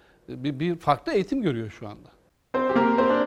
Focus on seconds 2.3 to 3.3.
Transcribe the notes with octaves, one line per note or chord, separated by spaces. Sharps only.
C4 C5
G4
A#3 A#4
C4 C5
D4